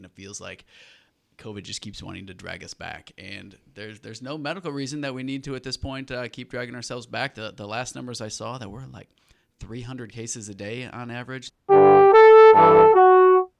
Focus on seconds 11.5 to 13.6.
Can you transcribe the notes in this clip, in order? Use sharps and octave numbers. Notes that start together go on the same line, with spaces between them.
G2 D3 G4
A4
G2 E3 A4
F#4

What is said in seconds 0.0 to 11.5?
And it feels like COVID just keeps wanting to drag us back, and there's there's no medical reason that we need to at this point uh, keep dragging ourselves back. The the last numbers I saw that were like 300 cases a day on average.